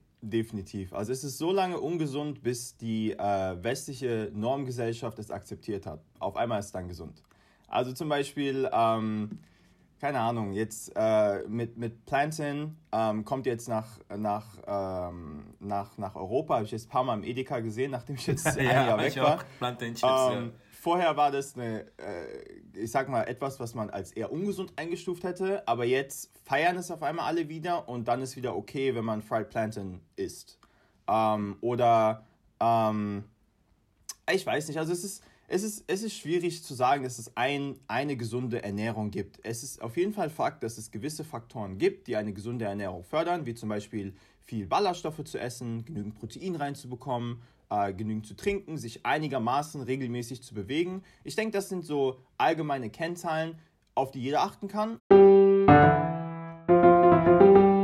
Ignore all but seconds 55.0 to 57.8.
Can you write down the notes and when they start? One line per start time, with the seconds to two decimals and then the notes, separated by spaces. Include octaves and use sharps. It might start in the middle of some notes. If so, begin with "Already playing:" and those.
55.11 G3 G4
55.68 D3 D4
55.82 E3 E4
56.68 F3 F4
56.83 F3 F4
57.03 F4
57.12 E3 E4
57.26 F3 F4
57.40 G3 G4
57.55 G3 G4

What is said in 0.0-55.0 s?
Definitiv. Also es ist so lange ungesund, bis die äh, westliche Normgesellschaft es akzeptiert hat. Auf einmal ist es dann gesund. Also zum Beispiel ähm, keine Ahnung, jetzt äh, mit, mit Plantain ähm, kommt jetzt nach, nach, ähm, nach, nach Europa, habe ich jetzt ein paar Mal im Edeka gesehen, nachdem ich jetzt ein ja, Jahr weg war. Plantain Chips, ähm, ja. Vorher war das eine, äh, ich sag mal, etwas, was man als eher ungesund eingestuft hätte, aber jetzt feiern es auf einmal alle wieder und dann ist wieder okay, wenn man Fried Plantain isst. Ähm, oder, ähm, ich weiß nicht, also es ist, es ist, es ist schwierig zu sagen, dass es ein, eine gesunde Ernährung gibt. Es ist auf jeden Fall Fakt, dass es gewisse Faktoren gibt, die eine gesunde Ernährung fördern, wie zum Beispiel viel Ballaststoffe zu essen, genügend Protein reinzubekommen, äh, genügend zu trinken, sich einigermaßen regelmäßig zu bewegen. Ich denke, das sind so allgemeine Kennzahlen, auf die jeder achten kann.